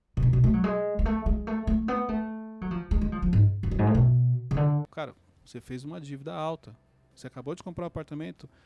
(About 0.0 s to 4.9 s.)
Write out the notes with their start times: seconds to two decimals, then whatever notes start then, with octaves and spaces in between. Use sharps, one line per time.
0.17 A2
0.23 B2
0.33 B2
0.44 A3
0.54 F#3
0.64 G#3
0.99 G#3
1.05 A3
1.26 G#3
1.47 A3
1.67 A3
1.88 B3
2.09 A3
2.61 F#3
2.71 F3
2.91 G#3
3.01 G#3
3.12 F3
3.22 F3
3.33 G#2
3.63 F2
3.71 F#2
3.79 G#2
3.87 A2
3.94 B2
4.51 C#3
4.56 D3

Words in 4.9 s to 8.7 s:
Cara, você fez uma dívida alta. Você acabou de comprar um apartamento,